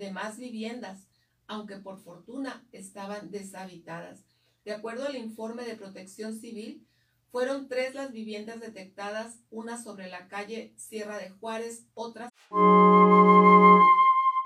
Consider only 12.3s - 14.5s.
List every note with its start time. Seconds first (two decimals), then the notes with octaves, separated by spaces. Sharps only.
12.53 F#3 D#4 G#4 C6